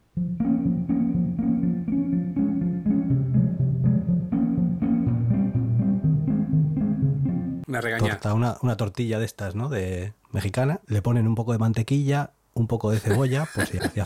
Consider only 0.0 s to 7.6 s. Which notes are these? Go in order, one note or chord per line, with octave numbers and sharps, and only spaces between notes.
F3
A#3 C#4
F3
A#3 C#4
F3
A#3 C#4
F3
A#3
C#4
F3
G#3 C#4
F3
G#3 C#4
C3
F3 G#3
C3
F3 G#3
F3
A#3 C#4
F3
A#3 C#4
A#2
G3 C4
A#2
G3 C4
D#3
G#3 C4
D#3
G#3 C4
C#3
F3 C4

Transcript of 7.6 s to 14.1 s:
Una torta, una, una tortilla de estas, ¿no? De mexicana. Le ponen un poco de mantequilla, un poco de cebolla, pues si hacía